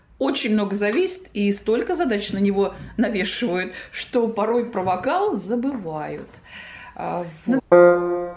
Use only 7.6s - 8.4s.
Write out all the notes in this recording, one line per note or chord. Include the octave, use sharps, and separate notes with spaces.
F3